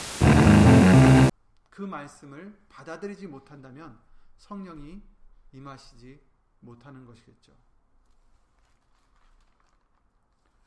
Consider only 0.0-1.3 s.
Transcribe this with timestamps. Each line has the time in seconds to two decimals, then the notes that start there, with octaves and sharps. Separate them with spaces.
0.21 E1 D2
0.44 D#2 G#2
0.64 F2 A2 C3 A3
0.82 F#2
0.93 C#2 C3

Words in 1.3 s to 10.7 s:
그 말씀을 받아들이지 못한다면 성령이 임하시지 못하는 것이겠죠.